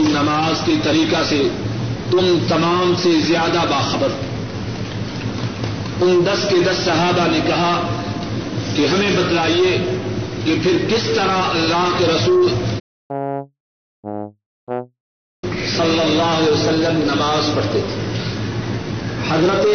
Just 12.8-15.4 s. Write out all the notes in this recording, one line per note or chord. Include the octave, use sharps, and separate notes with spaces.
C#3
G#2
B2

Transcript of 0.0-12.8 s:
نماز کے طریقہ سے تم تمام سے زیادہ باخبر ان دس کے دس صحابہ نے کہا کہ ہمیں بتلائیے کہ پھر کس طرح اللہ کے رسول